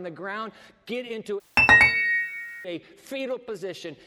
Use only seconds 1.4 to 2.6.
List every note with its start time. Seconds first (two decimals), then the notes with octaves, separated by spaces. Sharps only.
1.57 E7
1.69 A#6
1.81 C#7